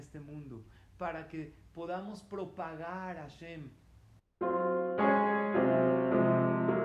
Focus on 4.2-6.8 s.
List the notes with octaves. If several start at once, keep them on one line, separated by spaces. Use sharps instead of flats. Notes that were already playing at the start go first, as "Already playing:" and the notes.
F#3 C4 F4
G#3 C#4 G#4 C#5
C3 F#3 C4 F4
C3 F3 G#3
F#3 A#3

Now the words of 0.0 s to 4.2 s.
este mundo, para que podamos propagar a Hashem